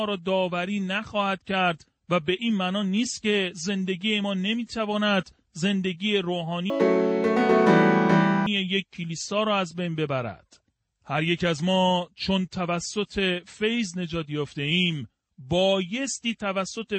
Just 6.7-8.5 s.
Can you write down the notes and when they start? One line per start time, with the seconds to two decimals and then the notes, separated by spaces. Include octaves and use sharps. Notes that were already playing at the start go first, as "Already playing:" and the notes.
Already playing: C#4 E4
6.80 F#3 A3
7.24 A3
7.36 B3
7.49 F#3 A3
7.66 E3 G3
8.09 E3 G3